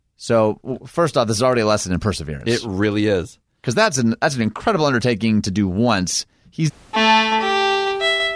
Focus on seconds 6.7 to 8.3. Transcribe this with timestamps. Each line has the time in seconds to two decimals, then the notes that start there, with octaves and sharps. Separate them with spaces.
6.94 A3 A4
7.40 G4
8.01 E5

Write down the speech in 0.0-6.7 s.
So first off, this is already a lesson in perseverance it really is. because that's an that's an incredible undertaking to do once. He's